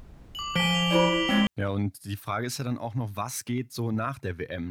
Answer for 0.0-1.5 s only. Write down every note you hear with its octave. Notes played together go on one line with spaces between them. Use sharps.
D6 F#7
F3 G#5 B6 D7 G7
F7
E4 F4 C5 D5
G#3 C4 C#5